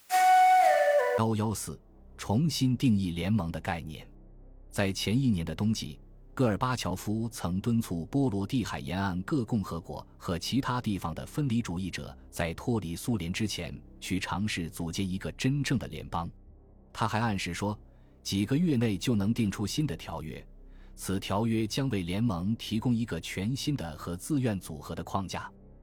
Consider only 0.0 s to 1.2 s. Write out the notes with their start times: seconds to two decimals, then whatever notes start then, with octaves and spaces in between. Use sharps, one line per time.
0.11 F#5
0.70 D5
0.99 B4